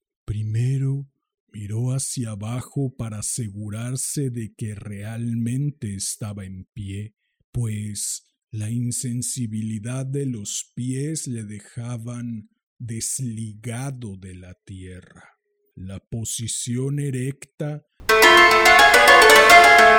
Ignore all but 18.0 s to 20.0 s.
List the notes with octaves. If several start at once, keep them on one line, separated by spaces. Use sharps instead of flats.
A3
F4 B5
A4
A3
F4 F#5
G#4 F5
B3 D5
F4 C#5
A4
D5
A3
F4 F5
G#4
A3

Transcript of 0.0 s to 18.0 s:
Primero Miró hacia abajo para asegurarse de que realmente estaba en pie, pues la insensibilidad de los pies le dejaban desligado de la tierra. La posición erecta